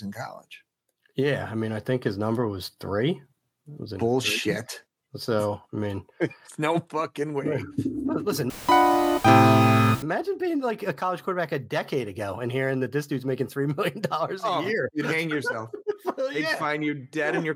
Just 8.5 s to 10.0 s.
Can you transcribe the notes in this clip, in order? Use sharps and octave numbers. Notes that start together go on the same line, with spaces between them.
D4 F4 D#5 F#5 B5
A2 C3 E4 G5 D#6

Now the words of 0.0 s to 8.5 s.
in college. Yeah, I mean, I think his number was three. It was Bullshit. So, I mean, it's No fucking way. listen,